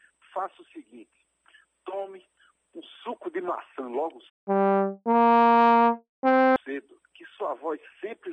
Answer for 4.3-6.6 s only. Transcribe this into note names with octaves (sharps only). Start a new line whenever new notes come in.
G3
A#3
C4